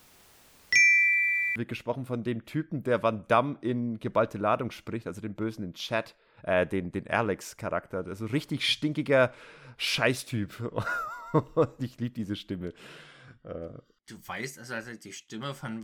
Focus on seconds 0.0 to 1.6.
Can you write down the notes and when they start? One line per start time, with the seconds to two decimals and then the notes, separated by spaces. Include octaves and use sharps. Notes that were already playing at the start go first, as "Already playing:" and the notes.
0.72 B6 D7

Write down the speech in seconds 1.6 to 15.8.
wird gesprochen von dem Typen, der Van Damme in geballte Ladung spricht, also den Bösen in Chat äh, den, den Alex-Charakter. Also richtig stinkiger Scheißtyp. Und ich liebe diese Stimme. Äh, du weißt also, also die Stimme von